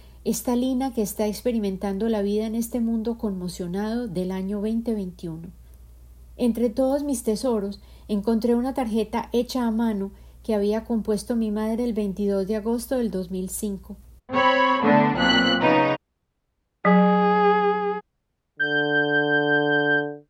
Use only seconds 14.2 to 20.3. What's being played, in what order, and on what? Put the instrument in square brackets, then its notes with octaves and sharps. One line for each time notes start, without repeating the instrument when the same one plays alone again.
[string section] C4 C#5 B5
D3 A3 B3 D4
B1 A#2 C4 F#6 B6
C#3 B3 D#4
[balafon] F#3 [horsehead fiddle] G#4
[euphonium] D3 [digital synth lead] G6